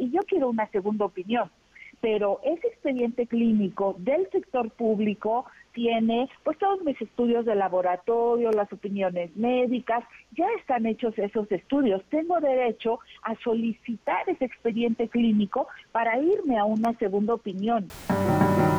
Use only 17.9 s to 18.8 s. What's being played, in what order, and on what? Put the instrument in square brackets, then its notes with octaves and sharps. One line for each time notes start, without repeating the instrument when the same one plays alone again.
[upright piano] G2
D#3 F#3
G2
D#3 F#3